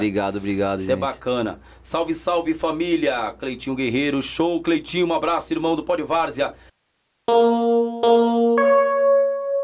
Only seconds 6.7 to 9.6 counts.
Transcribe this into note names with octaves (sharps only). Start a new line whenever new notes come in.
A#3
A#3
C#5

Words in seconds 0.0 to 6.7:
Obrigado, obrigado, Isso é gente. bacana. Salve, salve família. Cleitinho Guerreiro, show, Cleitinho, um abraço, irmão do Pode Várzea.